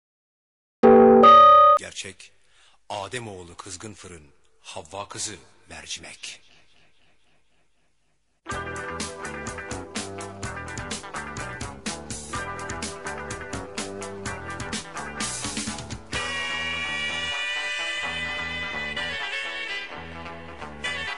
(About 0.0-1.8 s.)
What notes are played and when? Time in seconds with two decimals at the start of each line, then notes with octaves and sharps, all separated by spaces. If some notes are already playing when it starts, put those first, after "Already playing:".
0.83 A#3 G4 A4 B4 G5
1.23 C#5 D5 D#6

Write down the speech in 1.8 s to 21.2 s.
gerçek Ademoğlu kızgın fırın, Havva kızı mercimek. Kız